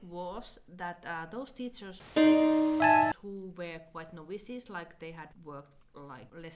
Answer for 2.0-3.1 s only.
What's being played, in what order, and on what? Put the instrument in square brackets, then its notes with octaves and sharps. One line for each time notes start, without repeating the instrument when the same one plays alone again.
[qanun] D#4 D5 C6
[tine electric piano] E5 G#5 A5